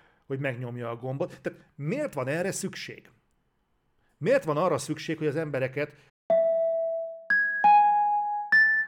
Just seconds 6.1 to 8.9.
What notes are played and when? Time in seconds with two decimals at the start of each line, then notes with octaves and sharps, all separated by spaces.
6.30 E5
7.30 G#6
7.64 G#5
8.52 A6